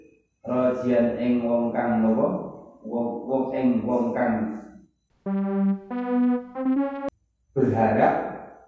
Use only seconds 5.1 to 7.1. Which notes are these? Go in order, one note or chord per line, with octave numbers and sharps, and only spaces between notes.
G3
B3
C4
C4
C#4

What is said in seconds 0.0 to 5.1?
rajian ing wong kang napa wong ing wong kang